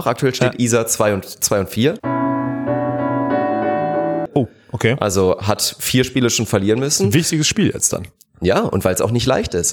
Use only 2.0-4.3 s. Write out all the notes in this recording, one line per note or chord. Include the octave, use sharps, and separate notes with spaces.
B2 C#4 E4
B2
B2
B2 D4 F#4
B2
C#4 E4
B2
A2 D4 F#4
A2
D4 F#4
E3
E3 D4 F#4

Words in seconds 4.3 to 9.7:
Oh, okay. Also hat vier Spiele schon verlieren müssen. Wichtiges Spiel jetzt dann. Ja, und weil es auch nicht leicht ist.